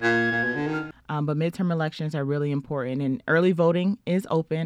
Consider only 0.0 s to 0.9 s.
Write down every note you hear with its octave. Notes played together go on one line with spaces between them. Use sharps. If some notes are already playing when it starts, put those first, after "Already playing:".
A#2 G#6
A#2
B2
D3
D#3
F6